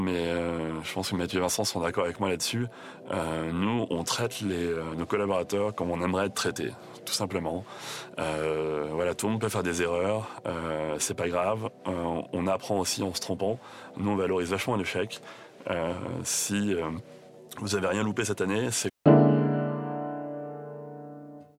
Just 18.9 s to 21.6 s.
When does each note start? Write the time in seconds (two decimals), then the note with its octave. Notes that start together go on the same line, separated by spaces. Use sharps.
19.06 D3 G#3 A#3 C#4 D4 E4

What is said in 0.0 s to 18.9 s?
mais euh, je pense que Mathieu et Vincent sont d'accord avec moi là-dessus. Euh, nous, on traite les, euh, nos collaborateurs comme on aimerait être traités, tout simplement. Voilà, tout le monde peut faire des erreurs, c'est pas grave. On apprend aussi en se trompant. Nous, on valorise vachement l'échec. si vous avez rien loupé cette année, c'est